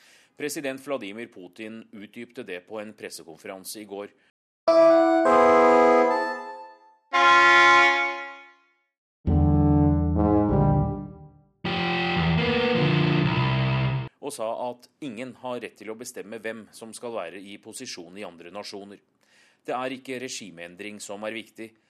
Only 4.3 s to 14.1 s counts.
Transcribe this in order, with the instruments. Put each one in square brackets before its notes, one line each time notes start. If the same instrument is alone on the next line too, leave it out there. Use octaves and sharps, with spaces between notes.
[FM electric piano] E4 [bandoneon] D6
[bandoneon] F#5
[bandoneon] B3 E4 G#4 [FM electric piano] C5
[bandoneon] A5
[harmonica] C#4 F4
[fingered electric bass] E2 G3 [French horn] D3
[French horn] G#2
[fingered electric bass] A#1 D#2 D3 [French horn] G3
[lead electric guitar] F3 G4
E2
A#3 B3
D3 F3
C2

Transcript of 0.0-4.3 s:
President Vladimir Putin utdypte det på en pressekonferanse i går,